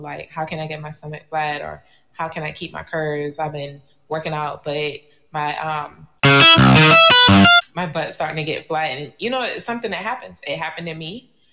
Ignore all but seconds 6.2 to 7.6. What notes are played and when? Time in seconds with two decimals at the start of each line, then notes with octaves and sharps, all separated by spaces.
6.25 C#3
6.41 E4
6.58 C2
6.76 D#3
6.91 E5
7.11 B4
7.29 G2
7.45 F5